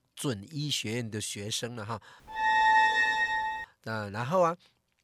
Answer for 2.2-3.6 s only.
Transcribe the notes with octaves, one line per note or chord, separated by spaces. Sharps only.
A5 A#6